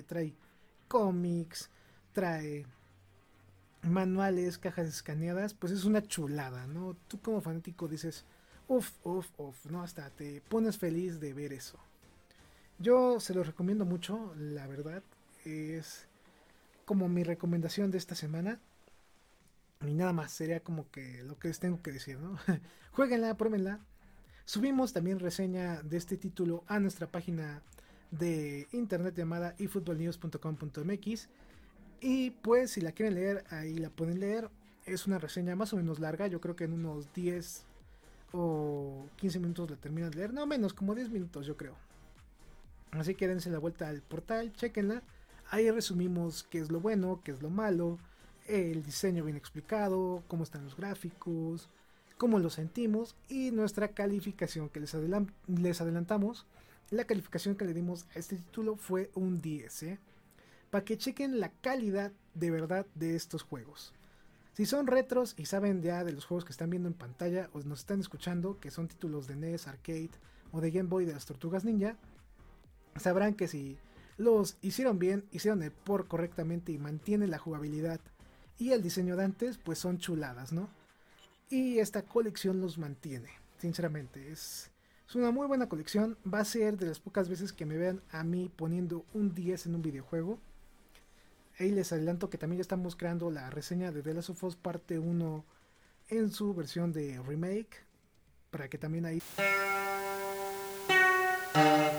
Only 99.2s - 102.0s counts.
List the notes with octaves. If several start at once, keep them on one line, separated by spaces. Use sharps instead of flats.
G3
F#4
D3